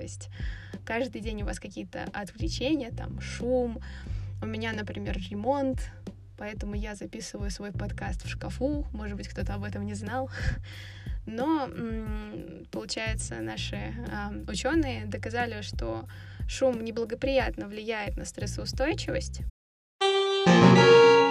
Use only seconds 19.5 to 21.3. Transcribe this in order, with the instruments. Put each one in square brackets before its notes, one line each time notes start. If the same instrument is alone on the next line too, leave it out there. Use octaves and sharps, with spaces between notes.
[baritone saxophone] G4
[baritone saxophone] A#2 [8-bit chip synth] F3
[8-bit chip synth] C3 F#3
[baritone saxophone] C#4 [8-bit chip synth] A#4 B6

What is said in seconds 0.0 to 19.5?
есть каждый день у вас какие-то отвлечения, там, шум, у меня, например, ремонт, поэтому я записываю свой подкаст в шкафу, может быть, кто-то об этом не знал. Но, получается, наши э, ученые доказали, что шум неблагоприятно влияет на стрессоустойчивость,